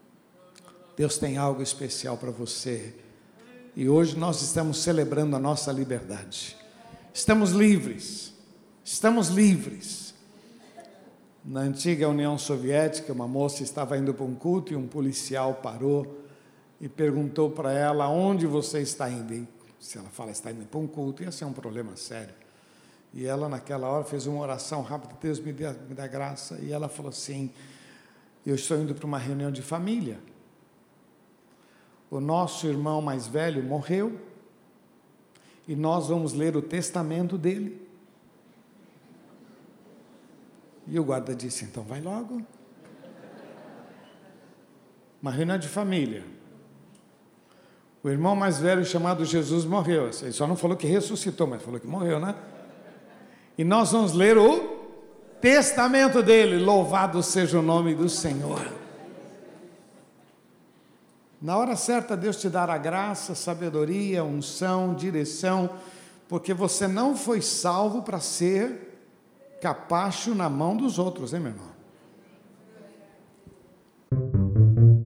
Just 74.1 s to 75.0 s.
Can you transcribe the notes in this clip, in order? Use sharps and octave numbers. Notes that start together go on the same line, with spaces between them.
C3
G2
A2
A#2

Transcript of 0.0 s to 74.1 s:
Deus tem algo especial para você. E hoje nós estamos celebrando a nossa liberdade. Estamos livres. Estamos livres. Na antiga União Soviética, uma moça estava indo para um culto e um policial parou e perguntou para ela onde você está indo. E se ela fala está indo para um culto, ia ser um problema sério. E ela, naquela hora, fez uma oração rápida: Deus me dê, me dá graça. E ela falou assim: Eu estou indo para uma reunião de família. O nosso irmão mais velho morreu e nós vamos ler o testamento dele. E o guarda disse: Então vai logo. Uma reunião de família. O irmão mais velho chamado Jesus morreu. Ele só não falou que ressuscitou, mas falou que morreu, né? E nós vamos ler o testamento dele. Louvado seja o nome do Senhor. Na hora certa, Deus te dará graça, sabedoria, unção, direção, porque você não foi salvo para ser capacho na mão dos outros, hein, meu irmão?